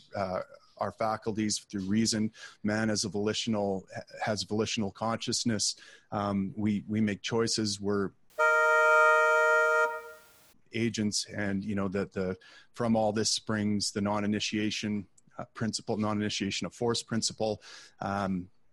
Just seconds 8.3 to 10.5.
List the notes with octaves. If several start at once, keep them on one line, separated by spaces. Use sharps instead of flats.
A#4 D#5